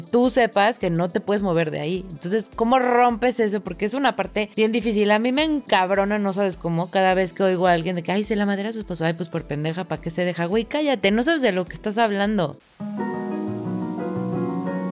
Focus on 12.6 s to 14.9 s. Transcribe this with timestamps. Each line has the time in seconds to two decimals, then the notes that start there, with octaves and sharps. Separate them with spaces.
12.80 G#3
12.97 B3 F#4 A#4
13.13 G#3
13.31 D#4 G#4 D#5
13.47 A#2
13.65 F#3 B3
13.81 A#3
13.98 F4 G#4 B4 F5
14.15 B2
14.32 F#3 C#4 F4
14.48 A#3
14.66 C#4 F#4 A#4 C#5